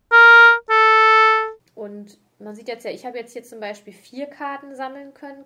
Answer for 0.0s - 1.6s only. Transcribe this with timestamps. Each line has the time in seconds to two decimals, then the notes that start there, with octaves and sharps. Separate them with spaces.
0.12 A#4
0.70 A4